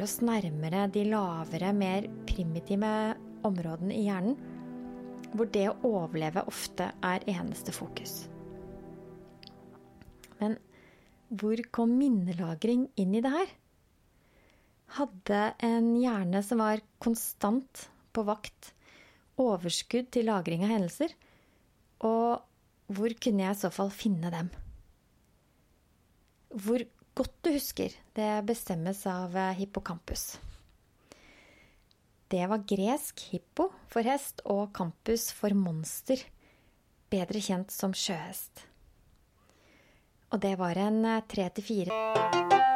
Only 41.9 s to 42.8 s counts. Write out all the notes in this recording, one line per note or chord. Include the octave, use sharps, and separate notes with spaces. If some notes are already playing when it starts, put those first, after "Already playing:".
Already playing: A3
F3 A4
F4
C4 G4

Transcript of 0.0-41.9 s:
oss nærmere de lavere, mer primitive områdene i hjernen. hvor det å overleve ofte er eneste fokus. Men hvor kom minnelagring inn i det her? Hadde en hjerne som var konstant på vakt, overskudd til lagring av hendelser? Og hvor kunne jeg i så fall finne dem? Hvor godt du husker, det bestemmes av hippocampus. Det var gresk hippo for hest og campus for monster, bedre kjent som sjøhest. Og det var en 3-4